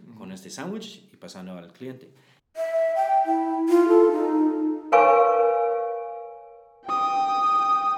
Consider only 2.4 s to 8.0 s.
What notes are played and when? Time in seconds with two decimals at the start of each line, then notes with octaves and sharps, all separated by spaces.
2.57 E5
2.96 G5
3.26 E4
3.69 F4
3.88 A4
4.12 D#4
4.92 A#4 B4 C#5 F5 G#5 C#6
6.85 G5 D#6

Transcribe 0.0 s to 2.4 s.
con este sándwich y pasando al cliente.